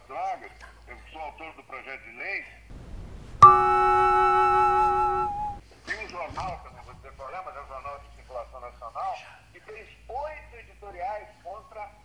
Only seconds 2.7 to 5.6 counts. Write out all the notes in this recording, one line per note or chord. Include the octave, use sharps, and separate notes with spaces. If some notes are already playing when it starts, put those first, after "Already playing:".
F#4 G#5 D6 E6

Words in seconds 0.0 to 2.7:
drogas, eu sou autor do projeto de lei.